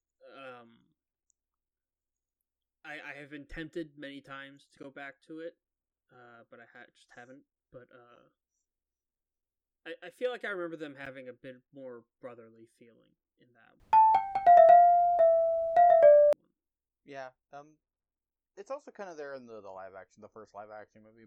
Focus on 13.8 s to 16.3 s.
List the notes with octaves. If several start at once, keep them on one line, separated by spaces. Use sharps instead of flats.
A5
G5
G5
F5
E5
F5
E5
F5
E5
D5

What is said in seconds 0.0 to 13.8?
Um, I I have been tempted many times to go back to it, uh, but I ha- just haven't. But uh, I I feel like I remember them having a bit more brotherly feeling in that